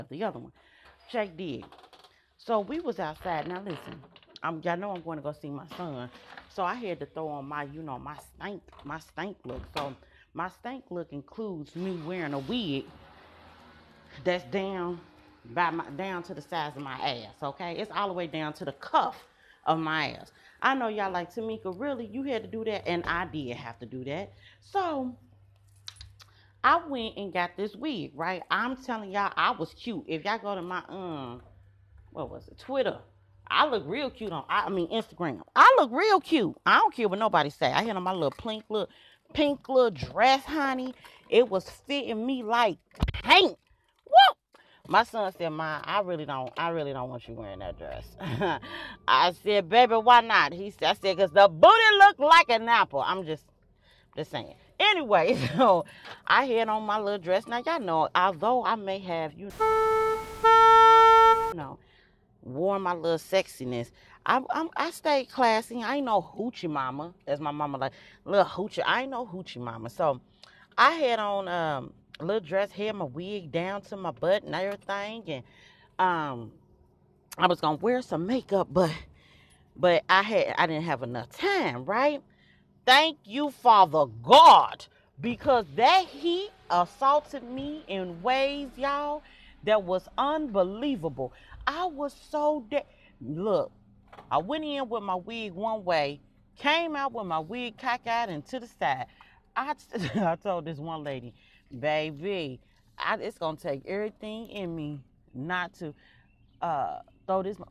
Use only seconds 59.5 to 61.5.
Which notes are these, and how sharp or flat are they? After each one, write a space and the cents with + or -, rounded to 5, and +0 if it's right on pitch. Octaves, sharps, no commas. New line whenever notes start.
A4 +0
A4 +40